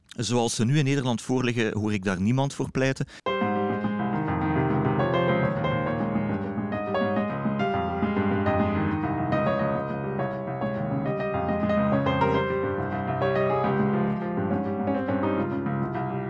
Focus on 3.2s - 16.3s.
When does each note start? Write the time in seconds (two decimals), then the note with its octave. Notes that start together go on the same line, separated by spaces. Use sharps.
3.26 G3 C5
3.41 G#2
3.55 G3
3.70 G#3
3.84 G#3
3.99 C2
4.13 D#3
4.28 F2
4.41 D#3
4.56 C3
4.70 C#2
4.85 C3
4.99 F3 C#5
5.13 F3 C5
5.28 C#2 C5
5.42 D#2 C#5
5.57 D#2
5.64 C5
5.71 D#2
5.86 A#2 C#5
6.00 G#3
6.15 G#3
6.29 G2
6.44 G2
6.58 G#3
6.72 G#2 D#5
6.87 G3
6.94 C#5
7.01 G#2
7.16 G#3 D#5
7.30 C#2
7.45 G#3
7.59 G3 F5
7.74 F2
7.88 G3
8.02 G#3
8.16 G2
8.31 G2
8.46 F2 D#5
8.60 G#3
8.75 D#3
8.88 D#3
9.03 C2
9.18 C2
9.32 C#2 D#5
9.46 C#2 C#5
9.59 C#2 D#5
9.76 C#2
9.90 C#2
10.04 G3
10.18 C2 C#5
10.33 C2
10.47 C2
10.61 G#3 C#5
10.76 D#2
10.91 C#3
11.06 G3 D#5
11.19 G3 D#5
11.34 F2 F5
11.48 G#3 D#5
11.63 G#3
11.69 D#5
11.77 C#2
11.92 C#3 C#5
12.06 F2 C5
12.21 G3 A#4
12.34 G3 C5
12.50 G3
12.63 G2
12.78 C2
12.92 C2
13.08 C2
13.21 G3 C#5
13.35 G3 D#5
13.50 G3 G#4
13.64 C#2 G4
13.79 G#3
13.93 F3
14.08 F3
14.22 F3
14.37 G2
14.50 G#2 C#4
14.65 G3
14.80 G#2
14.87 C#4
14.94 G3 C4
15.08 G2 C#4
15.23 G3 D#4
15.37 C#2 F4
15.52 C#3
15.66 C#2
15.81 C2
15.95 C2
16.10 G3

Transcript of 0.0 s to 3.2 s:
Zoals ze nu in Nederland voorliggen, hoor ik daar niemand voor pleiten.